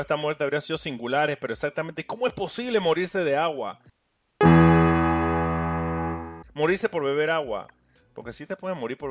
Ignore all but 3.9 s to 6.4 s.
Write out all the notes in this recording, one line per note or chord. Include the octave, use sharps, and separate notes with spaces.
E2 E3 G#4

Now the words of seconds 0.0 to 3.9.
esta muerte habrían sido singulares, pero exactamente cómo es posible morirse de agua,